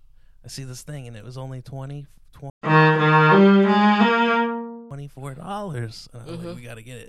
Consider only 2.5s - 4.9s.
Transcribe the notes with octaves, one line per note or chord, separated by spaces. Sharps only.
D#3
D#3
G3
G#3
A#3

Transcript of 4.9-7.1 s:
dollars. And I'm like, we got to get it.